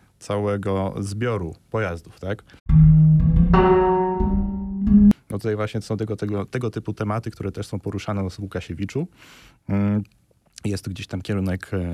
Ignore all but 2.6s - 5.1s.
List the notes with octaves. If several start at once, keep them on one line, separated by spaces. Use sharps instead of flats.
D#3
E3
F3
F#3
G3
G#3